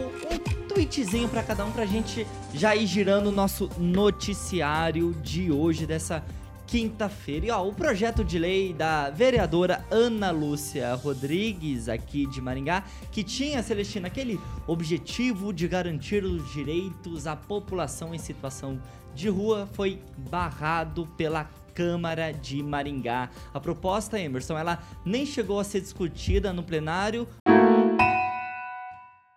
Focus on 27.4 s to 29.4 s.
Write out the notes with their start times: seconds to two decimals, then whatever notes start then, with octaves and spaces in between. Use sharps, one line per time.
27.46 A3 A#3 E4 F#4
27.99 F#5 B5 D#7 E7